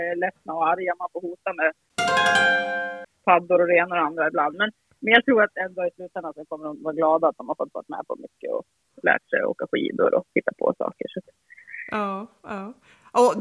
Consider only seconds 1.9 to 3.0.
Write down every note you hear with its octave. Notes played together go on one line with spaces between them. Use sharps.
F5
C5
G#5
F5
G5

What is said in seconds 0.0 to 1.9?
är ledsna och arga, man får hota med